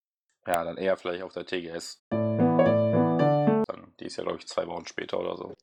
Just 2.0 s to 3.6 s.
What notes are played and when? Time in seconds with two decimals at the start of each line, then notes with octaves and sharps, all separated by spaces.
2.11 A2 D5
2.38 E3 B3
2.59 C#5
2.65 A2 D5
2.93 E3 B3
3.19 D3 D5
3.47 A3